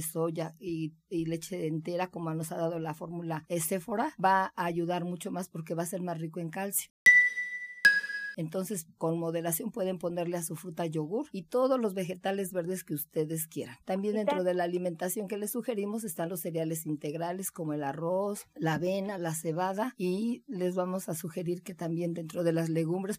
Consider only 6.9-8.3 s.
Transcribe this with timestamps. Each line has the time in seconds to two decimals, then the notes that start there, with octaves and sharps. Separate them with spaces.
7.06 B6
7.85 G#6